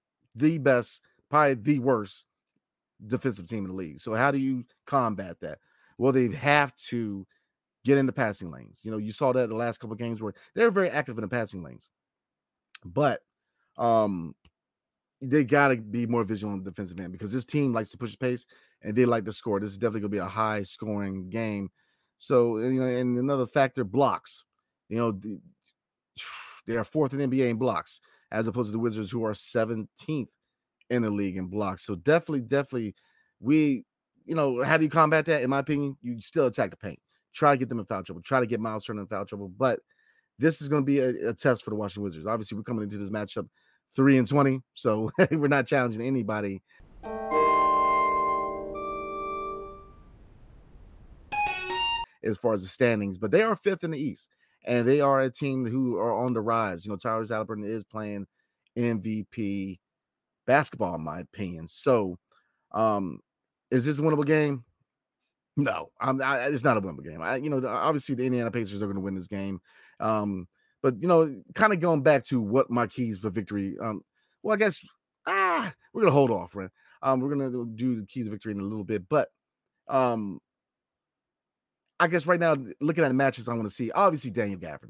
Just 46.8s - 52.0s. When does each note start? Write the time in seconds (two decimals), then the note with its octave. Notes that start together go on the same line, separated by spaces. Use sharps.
47.03 A3 D#5 G5
47.31 D#3 E3 G3 C6
48.75 D6
51.33 G#5
51.47 F#4
51.70 A#5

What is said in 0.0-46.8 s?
the best, probably the worst defensive team in the league. So, how do you combat that? Well, they have to get into passing lanes. You know, you saw that the last couple games where they're very active in the passing lanes. But um they got to be more vigilant on the defensive end because this team likes to push pace and they like to score. This is definitely going to be a high scoring game. So, you know, and another factor blocks. You know, the, they are fourth in NBA in blocks as opposed to the Wizards who are 17th in the league in blocks. So, definitely, definitely, we, you know, how do you combat that? In my opinion, you still attack the paint, try to get them in foul trouble, try to get Miles Turner in foul trouble. But this is going to be a, a test for the Washington Wizards. Obviously, we're coming into this matchup three and 20. So we're not challenging anybody